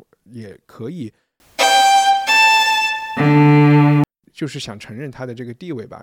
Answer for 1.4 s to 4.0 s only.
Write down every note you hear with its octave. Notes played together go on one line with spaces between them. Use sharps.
G5
A5
D3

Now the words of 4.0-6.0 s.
就是想承认他的这个地位吧。